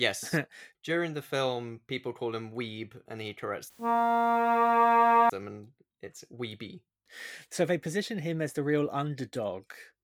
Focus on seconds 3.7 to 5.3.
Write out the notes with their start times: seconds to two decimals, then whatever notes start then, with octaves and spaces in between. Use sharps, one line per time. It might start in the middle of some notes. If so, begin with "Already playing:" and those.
3.82 A#3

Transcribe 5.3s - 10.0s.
them, and it's Wiebe. So they position him as the real underdog,